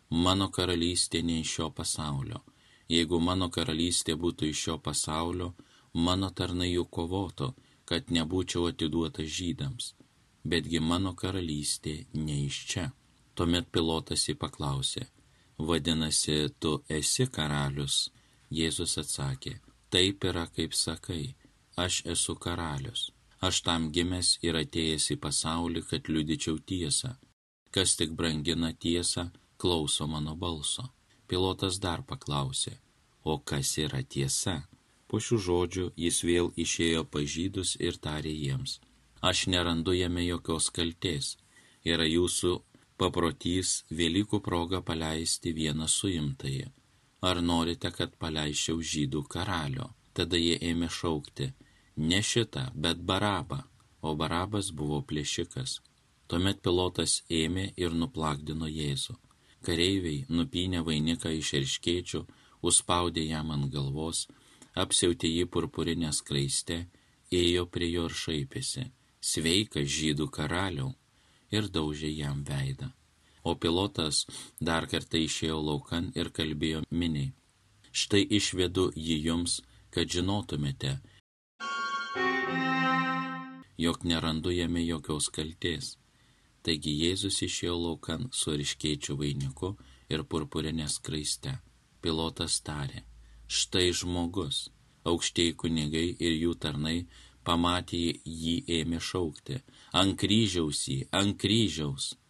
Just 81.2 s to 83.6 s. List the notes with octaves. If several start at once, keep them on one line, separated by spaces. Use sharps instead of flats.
C#6 F6 G6
C4 F#4 G4 C#6
E3 C4 E6 A#6